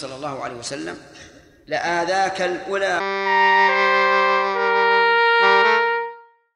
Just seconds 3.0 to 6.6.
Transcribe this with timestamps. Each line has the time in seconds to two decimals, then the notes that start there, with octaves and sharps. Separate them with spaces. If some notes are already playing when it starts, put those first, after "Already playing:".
Already playing: G3
3.26 A#5
3.69 C5
4.56 A#4
5.42 G3
5.63 A3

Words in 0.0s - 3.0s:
صلى الله عليه وسلم. لآذاك الأولى